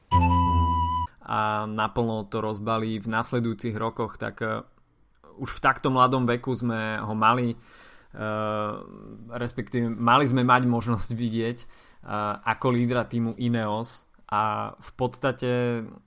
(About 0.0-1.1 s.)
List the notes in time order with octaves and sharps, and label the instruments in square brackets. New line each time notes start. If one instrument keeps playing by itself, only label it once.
[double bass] F2 [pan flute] B5
[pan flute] A5
B5
[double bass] E2